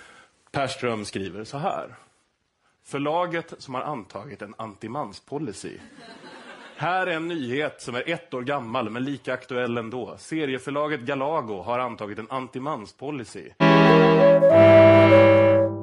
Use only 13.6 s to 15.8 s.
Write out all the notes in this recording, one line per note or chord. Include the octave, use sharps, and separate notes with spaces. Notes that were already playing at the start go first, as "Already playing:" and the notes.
Already playing: E3 G#3 C#4 E4 G4
G#4
G#4
A#4
C#5
C#5
G#2 E3 G3 E5
C#5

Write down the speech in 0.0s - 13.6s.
Perström skriver så här. Förlaget som har antagit en antimanspolicy här är en nyhet som är ett år gammal men lika aktuell ändå. Serieförlaget Galago har antagit en antimanspolicy.